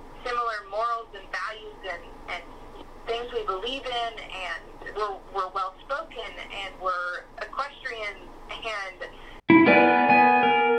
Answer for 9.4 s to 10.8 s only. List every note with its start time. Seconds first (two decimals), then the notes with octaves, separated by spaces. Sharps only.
9.50 E4
9.66 B3 A#4 B4 D5 G#5
10.09 B3 G#5
10.43 A#4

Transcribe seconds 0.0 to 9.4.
similar morals and values and, and things we believe in and we're, we're well spoken and we're equestrians and